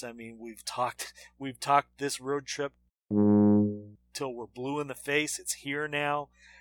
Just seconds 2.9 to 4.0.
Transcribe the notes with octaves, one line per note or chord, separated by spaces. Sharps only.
G#2